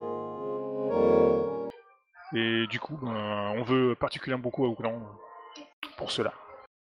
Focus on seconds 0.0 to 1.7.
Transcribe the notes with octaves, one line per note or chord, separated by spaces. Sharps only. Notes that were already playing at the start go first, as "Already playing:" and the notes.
Already playing: G#2 D#3 A#3 F4 G#4
C#3 G#3 C4
F2 D#3 G3 A#3 A#4 C#5
A#2 G3 C#4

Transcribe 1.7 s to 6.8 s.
Et du coup, ben, on veut particulièrement beaucoup au clan euh, pour cela.